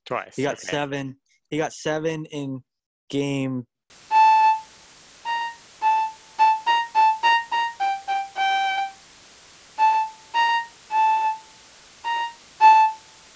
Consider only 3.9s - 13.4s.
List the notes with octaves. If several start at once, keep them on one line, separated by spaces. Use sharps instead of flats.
A5
A#5
A5
A5
A#5
A5
A#5
A#5
G5
G5
G5
A5
A#5
A5
A#5
A5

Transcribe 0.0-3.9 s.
Twice. He got okay. seven. He got seven in game